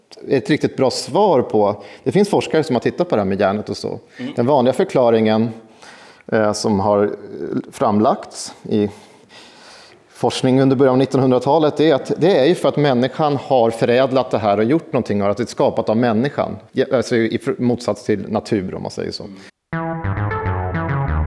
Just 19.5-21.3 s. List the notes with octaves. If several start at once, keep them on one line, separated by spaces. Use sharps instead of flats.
E3
G2
G#2
A4
F#2
E3
C#3
D#2